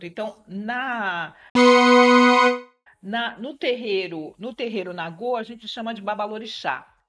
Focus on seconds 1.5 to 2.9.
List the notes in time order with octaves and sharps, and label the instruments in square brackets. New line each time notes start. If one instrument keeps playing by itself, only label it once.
[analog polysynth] B3 B4 C6 D#6 C#7